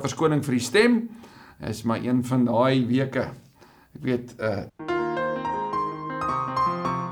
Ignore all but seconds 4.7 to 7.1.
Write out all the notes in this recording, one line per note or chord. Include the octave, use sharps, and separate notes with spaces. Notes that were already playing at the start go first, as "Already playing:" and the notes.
D#3
F4
A#3
D#3 C5
C4
A#5
G#3
D#3 C6
D#3
C4
D#6
C3 C#6
C4
C6
F3
C3 C#6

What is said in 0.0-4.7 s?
verskoning vir die stem. Is maar een van daai weke. Ek weet uh